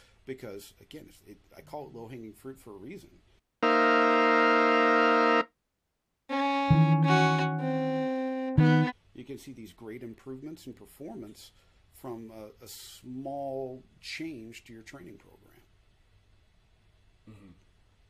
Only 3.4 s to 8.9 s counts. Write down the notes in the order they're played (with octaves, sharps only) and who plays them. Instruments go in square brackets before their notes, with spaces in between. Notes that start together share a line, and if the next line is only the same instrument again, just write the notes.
[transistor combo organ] A#3 D#4 A#4 C5 E5 F5
[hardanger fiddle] C#4
[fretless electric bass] D#3 E3
[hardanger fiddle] C#4 F#4
C4
[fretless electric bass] D#3 [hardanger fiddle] B3